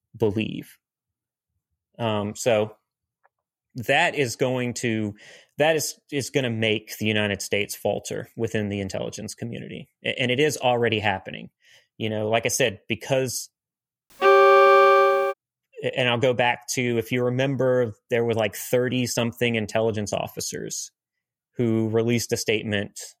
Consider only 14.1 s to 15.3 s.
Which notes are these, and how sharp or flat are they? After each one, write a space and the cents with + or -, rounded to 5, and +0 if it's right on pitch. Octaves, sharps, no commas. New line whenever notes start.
G4 +0 C#5 +0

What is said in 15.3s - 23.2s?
and I'll go back to if you remember, there were like 30 something intelligence officers who released a statement